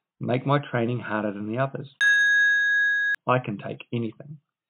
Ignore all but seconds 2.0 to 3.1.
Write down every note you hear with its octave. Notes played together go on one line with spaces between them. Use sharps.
G#6